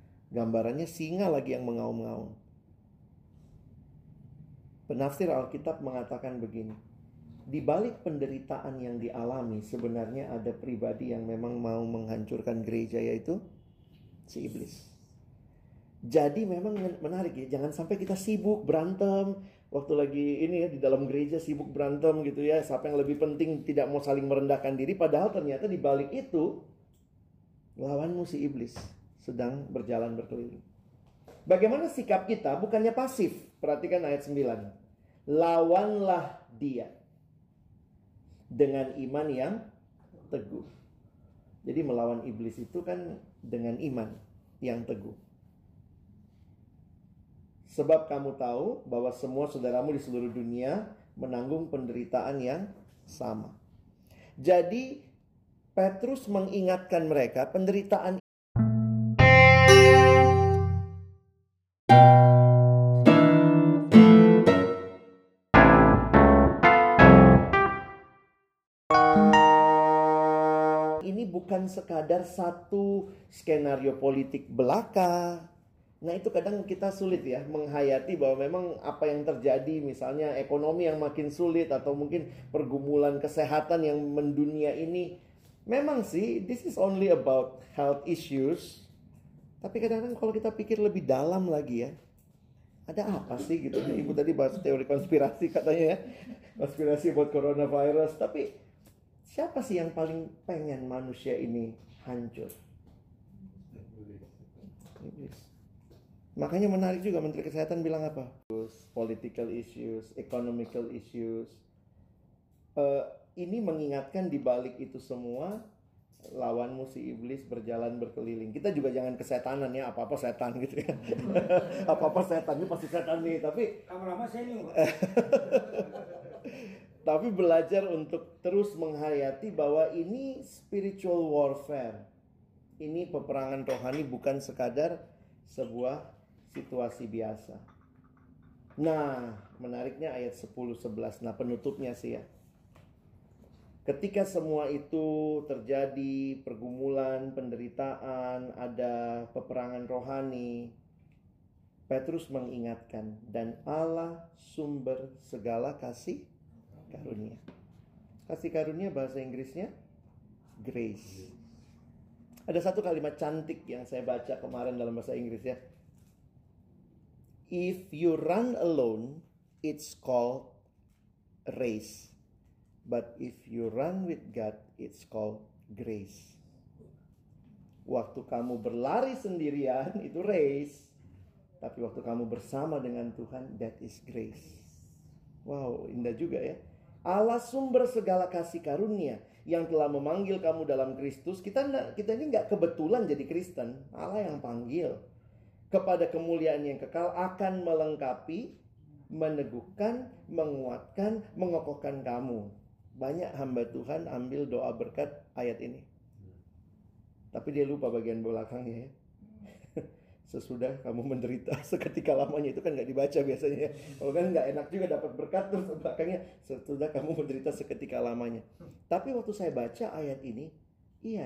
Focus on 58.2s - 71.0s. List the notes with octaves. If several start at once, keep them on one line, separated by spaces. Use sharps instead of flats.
A#2 A3
F#2 B2 E3 C4
G4
B2 F5 G5
D#3 E3 D4 E4 E5
E3 F3 A3 B3 F4
F#2 A#4 E5
A1 C3 D4 E4 F5 G#5
C#2 F#3 A3
B3 F4 A4 F5
C2 F2 C#5 E5 G#5
G4
D#3 F#5 C#6
G#3
A#5